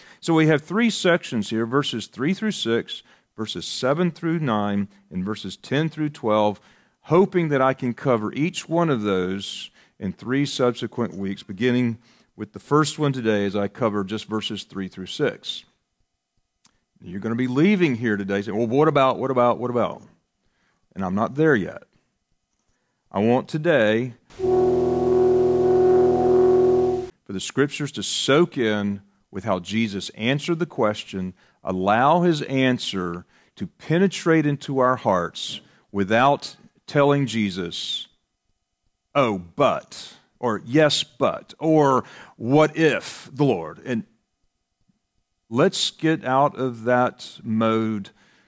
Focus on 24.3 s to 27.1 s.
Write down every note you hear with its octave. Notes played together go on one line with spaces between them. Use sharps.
E2 B2 F4 F#4